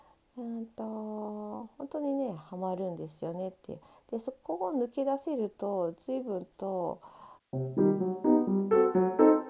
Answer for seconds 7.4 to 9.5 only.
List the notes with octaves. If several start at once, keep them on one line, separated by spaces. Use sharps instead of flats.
C3
D#3 G3 D#4 G4
F#3
B3 D#4 G4
G3
C4 F#4 A4
F#3
C4 D#4 A4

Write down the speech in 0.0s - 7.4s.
うんと当にねハマるんですよねってでそこを抜け出せると随分と